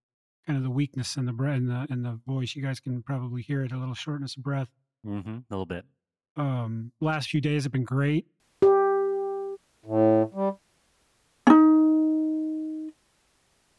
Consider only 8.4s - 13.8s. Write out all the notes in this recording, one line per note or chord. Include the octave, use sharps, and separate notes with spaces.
G4
A2
G3
C#4 D#4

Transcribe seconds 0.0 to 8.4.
kind of the weakness in the breath and the, and the voice. You guys can probably hear it, a little shortness of breath. mm-hmm. a little bit. Um, last few days have been great.